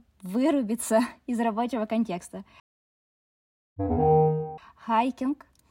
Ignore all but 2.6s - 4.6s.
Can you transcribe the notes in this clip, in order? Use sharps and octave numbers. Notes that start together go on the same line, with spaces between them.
G2
E2
D#3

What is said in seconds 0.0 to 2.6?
вырубиться из рабочего контекста.